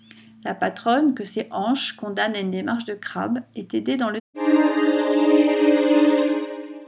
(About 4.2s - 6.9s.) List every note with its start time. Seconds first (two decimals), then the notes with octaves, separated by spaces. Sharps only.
4.33 D4 D#4 G#4 C5 D5 A#5